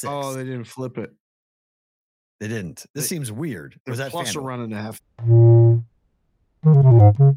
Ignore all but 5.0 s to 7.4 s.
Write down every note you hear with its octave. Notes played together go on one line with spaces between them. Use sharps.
A#2
D#3
C#3
C3
A#2
G#2
C#3